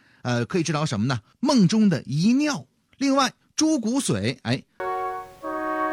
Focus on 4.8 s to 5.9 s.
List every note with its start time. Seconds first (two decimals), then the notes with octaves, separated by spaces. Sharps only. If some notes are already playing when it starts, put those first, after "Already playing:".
Already playing: F#4 A#4 C#5 F#5
5.43 D#4 F#4 C#5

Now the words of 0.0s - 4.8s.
呃，可以治疗什么呢？梦中的遗尿。另外，猪骨髓，哎，